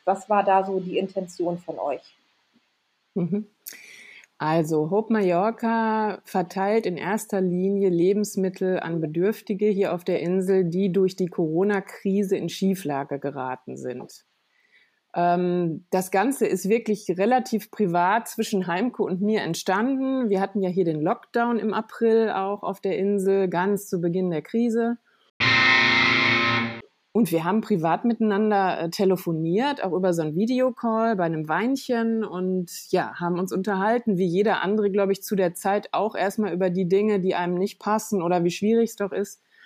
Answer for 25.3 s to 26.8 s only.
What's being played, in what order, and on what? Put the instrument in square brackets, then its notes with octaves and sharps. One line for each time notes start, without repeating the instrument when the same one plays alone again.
[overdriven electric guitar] A#2 C4